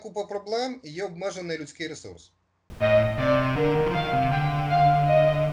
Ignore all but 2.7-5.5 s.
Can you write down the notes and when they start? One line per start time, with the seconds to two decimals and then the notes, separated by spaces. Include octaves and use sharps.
2.81 A2 D#5
3.18 C3 D5
3.56 D3 A#4
3.75 D#3
3.86 F3
3.94 D#3 F5
4.13 C3
4.31 D3 G5
4.70 F5
5.07 D#5